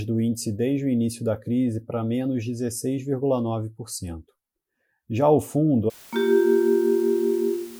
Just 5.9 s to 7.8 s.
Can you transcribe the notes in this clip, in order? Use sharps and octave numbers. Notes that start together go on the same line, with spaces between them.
A#3 F4 G4